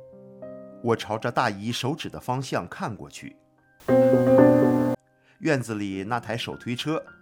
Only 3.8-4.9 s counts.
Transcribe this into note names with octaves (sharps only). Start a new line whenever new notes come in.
B2 C4
B2
C4
B2 D4
B2